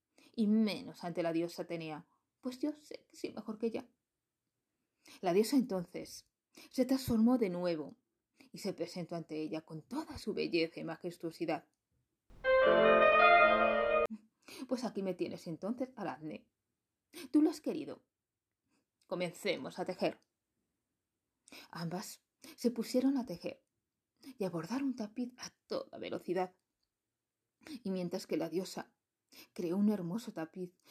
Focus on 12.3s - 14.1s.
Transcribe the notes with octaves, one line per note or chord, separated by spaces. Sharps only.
C5
C3 F3 A3 D5
D#5
D#5
D#5
F5
A2 A3 D#5
C5
D5
A#4
D#5